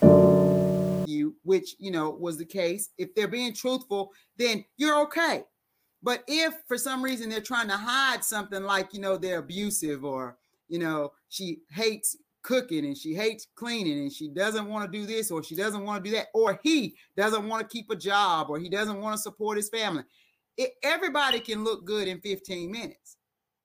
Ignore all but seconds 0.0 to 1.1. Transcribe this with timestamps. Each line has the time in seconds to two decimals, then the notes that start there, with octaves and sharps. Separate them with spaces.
0.02 F#2 D3 F#3 D5